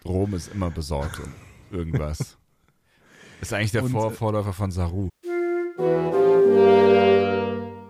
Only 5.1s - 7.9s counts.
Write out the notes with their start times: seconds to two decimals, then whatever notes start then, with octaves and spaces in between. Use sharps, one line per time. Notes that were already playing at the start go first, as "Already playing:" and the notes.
5.25 F4
5.79 E2 E3 F#4 B4
6.12 A1 F3 G4
6.45 G2 A#3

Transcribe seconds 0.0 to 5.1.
Rom ist immer besorgt um irgendwas. Ist eigentlich der Und, Vor äh, Vorläufer von Saru.